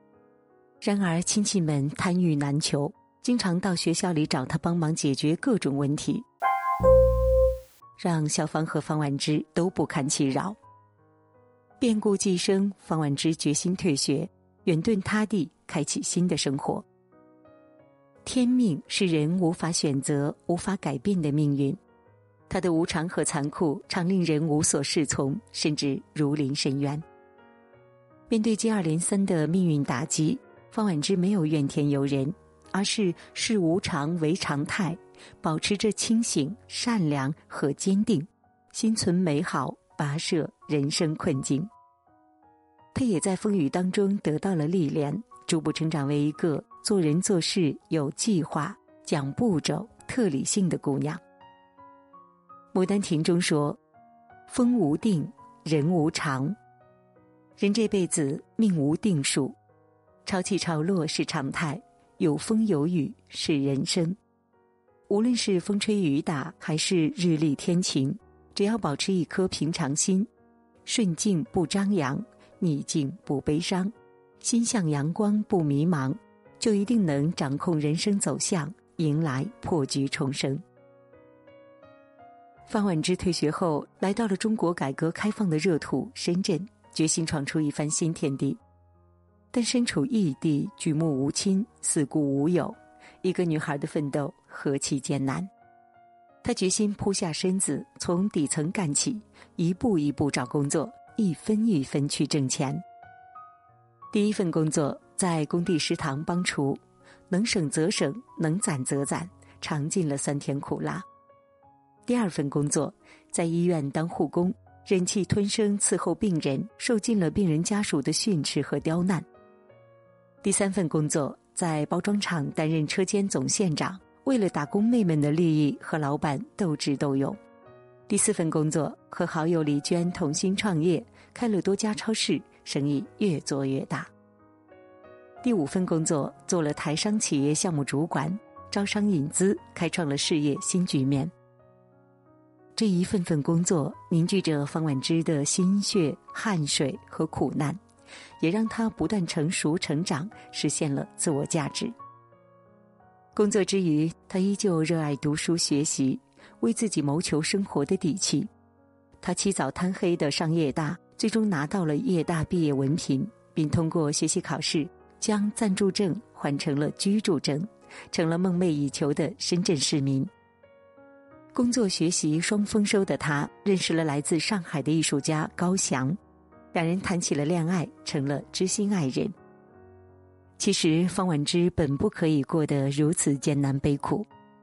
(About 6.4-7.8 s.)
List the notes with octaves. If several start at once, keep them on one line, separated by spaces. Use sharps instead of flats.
F5 G5 G#5 C6
A#1 C5